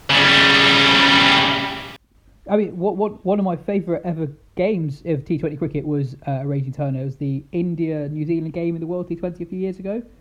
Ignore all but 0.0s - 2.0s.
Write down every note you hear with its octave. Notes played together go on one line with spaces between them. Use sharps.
C#3 G3